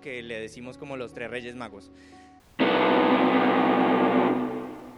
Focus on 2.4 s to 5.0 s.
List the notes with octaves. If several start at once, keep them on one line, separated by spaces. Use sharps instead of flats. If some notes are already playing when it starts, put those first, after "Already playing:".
C2 B3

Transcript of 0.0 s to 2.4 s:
Que le decimos como los tres reyes magos.